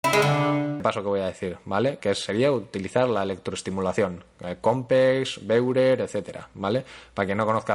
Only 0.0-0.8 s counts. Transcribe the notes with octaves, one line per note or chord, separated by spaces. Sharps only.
E4
G#3
D3